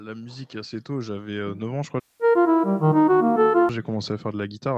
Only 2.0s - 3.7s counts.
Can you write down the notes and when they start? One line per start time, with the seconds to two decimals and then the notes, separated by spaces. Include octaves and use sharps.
2.22 A#4
2.36 F4
2.47 E4
2.65 G3
2.81 D#3
2.93 D#4
3.09 F#4
3.22 A#3
3.37 A4
3.54 F4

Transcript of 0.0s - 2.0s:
la musique assez tôt. J'avais euh, 9 ans, je crois.